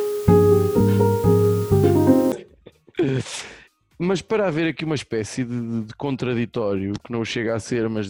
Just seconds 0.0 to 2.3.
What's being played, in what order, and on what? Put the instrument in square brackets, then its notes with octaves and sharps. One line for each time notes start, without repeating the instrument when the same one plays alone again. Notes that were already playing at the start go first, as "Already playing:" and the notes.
Already playing: [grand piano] G#4
[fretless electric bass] G2 F3 A#3 D4 [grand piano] G#4
[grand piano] G4
[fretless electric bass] G#2 G3 A#3 D4 [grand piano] A#4
[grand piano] A#4
[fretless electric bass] G#2 F3 C4 [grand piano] G#4
[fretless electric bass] G2 D3 G#3 [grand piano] G4
[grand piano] F4
D#4
C4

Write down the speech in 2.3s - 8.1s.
Mas para haver aqui uma espécie de, de- contraditório, que não chega a ser, mas